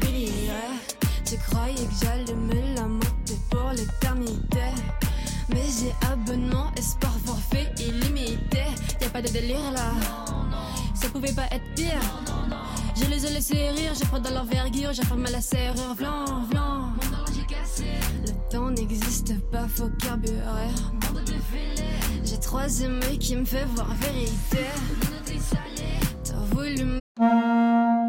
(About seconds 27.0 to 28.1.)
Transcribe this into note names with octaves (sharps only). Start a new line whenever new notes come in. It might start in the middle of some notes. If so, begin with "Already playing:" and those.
A#3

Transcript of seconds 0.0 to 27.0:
Billy Tu croyais que j'allais me la monter pour l'éternité. Mais j'ai abonnement et sport forfait illimité. Y'a pas de délire là. Ça pouvait pas être pire. Je les ai laissés rire, j'ai pris dans leur vergure J'ai fermé la serrure, vlan, vlan. Le temps n'existe pas, faut carburer. J'ai trois aimés qui me fait voir vérité voulu me